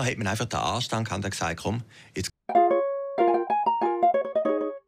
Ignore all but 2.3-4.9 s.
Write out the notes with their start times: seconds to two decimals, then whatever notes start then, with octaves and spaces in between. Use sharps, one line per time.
2.49 G5
2.55 F4 G#4 F5
2.71 C#5
3.18 F4 A#4 F5
3.27 G#5
3.34 G5
3.50 G#5
3.66 A#5
3.81 F4 A#4 G#5
4.02 F5
4.14 C#5
4.25 C#5
4.35 D#5
4.45 D#4 G#4 C#5
4.61 C#5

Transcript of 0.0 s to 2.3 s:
hat man einfach den Anstand gehabt und gesagt, komm, jetzt